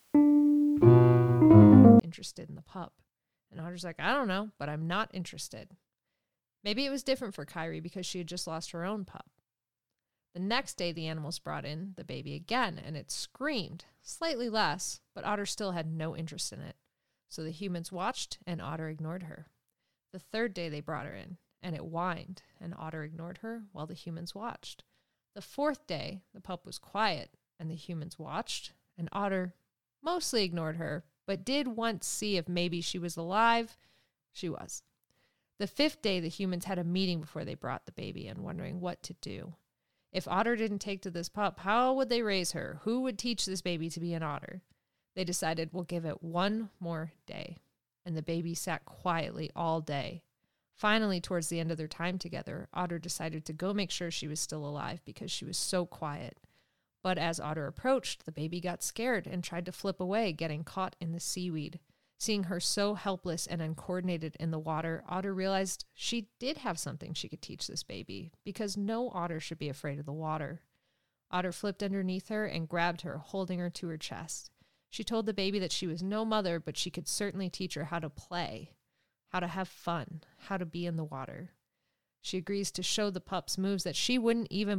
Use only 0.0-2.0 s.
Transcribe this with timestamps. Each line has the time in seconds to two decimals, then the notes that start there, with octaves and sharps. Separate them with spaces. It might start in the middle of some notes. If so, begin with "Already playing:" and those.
0.15 D4
0.82 B2 F4
1.42 D#4
1.51 G#2 E4
1.62 D#4
1.73 C4
1.85 A#3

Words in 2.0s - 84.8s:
interested in the pup. And Odder's like, I don't know, but I'm not interested. Maybe it was different for Kyrie because she had just lost her own pup. The next day, the animals brought in the baby again, and it screamed, slightly less, but Odder still had no interest in it. So the humans watched, and Odder ignored her. The third day, they brought her in, and it whined, and Odder ignored her while the humans watched. The fourth day, the pup was quiet, and the humans watched, and Odder mostly ignored her, but did once see if maybe she was alive. She was. The fifth day, the humans had a meeting before they brought the baby in, wondering what to do. If Odder didn't take to this pup, how would they raise her? Who would teach this baby to be an otter? They decided we'll give it one more day. And the baby sat quietly all day. Finally, towards the end of their time together, Odder decided to go make sure she was still alive because she was so quiet. But as Odder approached, the baby got scared and tried to flip away, getting caught in the seaweed. Seeing her so helpless and uncoordinated in the water, Odder realized she did have something she could teach this baby, because no otter should be afraid of the water. Odder flipped underneath her and grabbed her, holding her to her chest. She told the baby that she was no mother, but she could certainly teach her how to play, how to have fun, how to be in the water. She agrees to show the pups moves that she wouldn't even